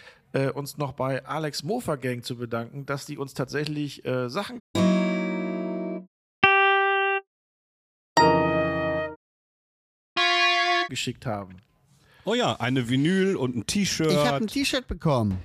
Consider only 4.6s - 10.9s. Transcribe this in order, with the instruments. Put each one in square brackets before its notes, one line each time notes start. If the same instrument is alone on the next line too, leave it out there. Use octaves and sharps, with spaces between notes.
[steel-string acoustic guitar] F#3 A#3 D#4 E4
[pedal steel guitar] G4
[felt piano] F2 C#3 E3 [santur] D#4 A#4 [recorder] D#5 [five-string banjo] A#5
[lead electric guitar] F4 [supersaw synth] C#6 G#6 B6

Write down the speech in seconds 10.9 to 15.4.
geschickt haben. Oh ja, eine Vinyl und ein T-Shirt. Ich habe ein T-Shirt bekommen.